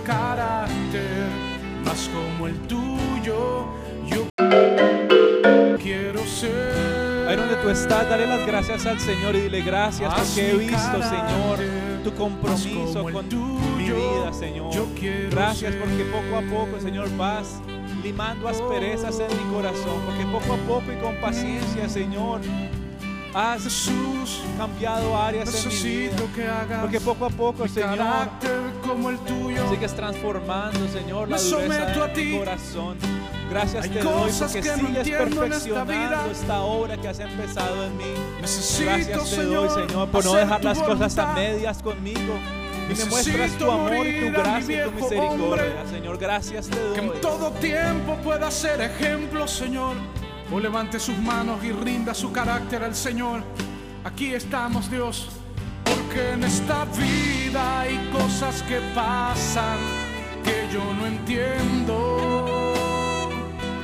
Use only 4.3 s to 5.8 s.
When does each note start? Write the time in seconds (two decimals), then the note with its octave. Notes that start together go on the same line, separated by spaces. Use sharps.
4.38 G3 A#3 F#4 F5
4.51 G4 A4 C5 D#5 E5 F#5
4.77 G#3 D#4 C5 D5 D#5
5.09 E4 F#4 A4 B4
5.44 G#3 C#4 A#4 C5 C#5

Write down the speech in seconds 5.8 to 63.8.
quiero ser. Ahí donde tú estás, dale las gracias al Señor y dile gracias porque he mi visto, Señor, tu compromiso con mi tuyo, vida, Señor. yo quiero Gracias porque poco a poco, Señor, vas limando asperezas en mi corazón. Porque poco a poco y con paciencia, Señor, has cambiado áreas en mi vida. necesito que hagas Porque poco a poco, mi Señor, como el tuyo. sigues transformando, Señor, la Me dureza a ti. mi corazón. Gracias Hay te doy porque que sigues esta perfeccionando vida. esta obra que has empezado en mí. Necesito, Gracias te Señor, doy, Señor, por no dejar las cosas a voluntad. medias conmigo. Y me muestras tu amor y tu gracia y tu misericordia, hombre. Señor. Gracias te Que doy. en todo tiempo pueda ser ejemplo, Señor. O levante sus manos y rinda su carácter al Señor. Aquí estamos, Dios. Porque en esta vida hay cosas que pasan que yo no entiendo.